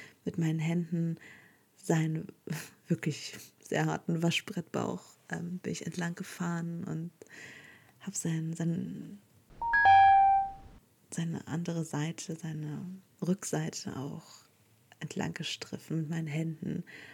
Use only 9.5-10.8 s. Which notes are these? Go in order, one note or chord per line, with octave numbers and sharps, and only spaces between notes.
A#5
G#6
G5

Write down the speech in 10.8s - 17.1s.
seine andere Seite, seine Rückseite auch entlang gestriffen mit meinen Händen,